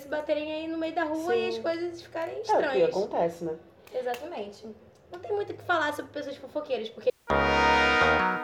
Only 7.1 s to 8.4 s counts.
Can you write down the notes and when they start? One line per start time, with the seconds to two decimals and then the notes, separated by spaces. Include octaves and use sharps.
7.29 C#2 C#3 B3 D#4 A#4
8.01 D#2 D#3
8.19 F#3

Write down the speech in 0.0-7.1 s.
se baterem aí no meio da rua Sim. e as coisas ficarem É o que estranhas. acontece, né? Exatamente. Não tem muito o que falar sobre pessoas fofoqueiras, porque